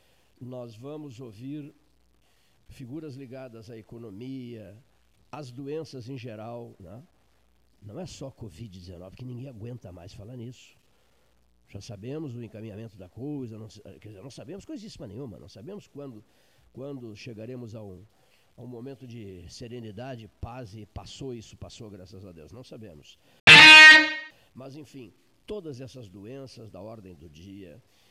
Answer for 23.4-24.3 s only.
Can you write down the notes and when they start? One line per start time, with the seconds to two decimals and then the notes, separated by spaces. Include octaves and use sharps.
23.49 D#3
23.55 D4
23.60 D#4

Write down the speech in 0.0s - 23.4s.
Nós vamos ouvir figuras ligadas à economia, às doenças em geral, né? não é só Covid-19, que ninguém aguenta mais falar nisso. Já sabemos o encaminhamento da coisa, não, quer dizer, não sabemos coisíssima nenhuma, não sabemos quando, quando chegaremos a um, a um momento de serenidade, paz e passou isso, passou, graças a Deus, não sabemos.